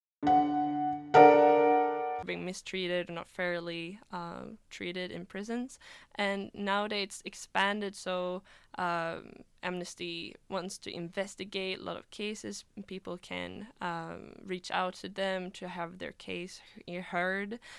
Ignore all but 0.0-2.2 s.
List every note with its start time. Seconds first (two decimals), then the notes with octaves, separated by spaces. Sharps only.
0.23 D3 F#5
1.14 D4 A4 A#4 F#5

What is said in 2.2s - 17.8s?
being mistreated or not fairly uh, treated in prisons. And nowadays it's expanded, so um, Amnesty wants to investigate a lot of cases. People can um, reach out to them to have their case heard.